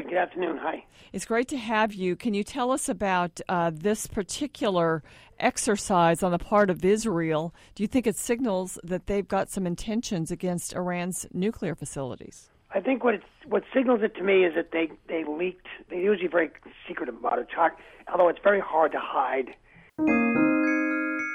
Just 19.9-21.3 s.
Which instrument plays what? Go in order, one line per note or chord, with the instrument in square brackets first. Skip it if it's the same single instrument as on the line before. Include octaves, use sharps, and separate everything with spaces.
[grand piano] D#4
[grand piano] A#3 C#4 [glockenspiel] D#6 G#6 C7 D#7
[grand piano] C4 D#4 [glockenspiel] F6
[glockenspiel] G#6 C#7
F6
C#7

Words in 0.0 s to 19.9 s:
Good afternoon. Hi. It's great to have you. Can you tell us about uh, this particular exercise on the part of Israel? Do you think it signals that they've got some intentions against Iran's nuclear facilities? I think what it's, what signals it to me is that they they leaked. They're usually very secretive about it. Talk, although it's very hard to hide